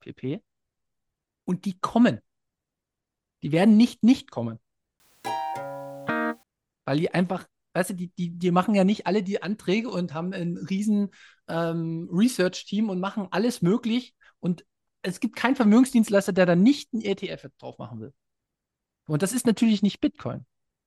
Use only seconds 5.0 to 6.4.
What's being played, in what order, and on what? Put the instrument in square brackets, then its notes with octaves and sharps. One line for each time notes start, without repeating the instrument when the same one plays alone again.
[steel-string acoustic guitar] E4 G5 A#5
C#3
[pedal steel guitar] A#3 D#4